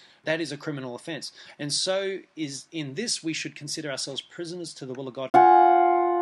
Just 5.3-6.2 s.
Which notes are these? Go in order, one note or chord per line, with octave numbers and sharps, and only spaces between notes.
F4 F#5 G#5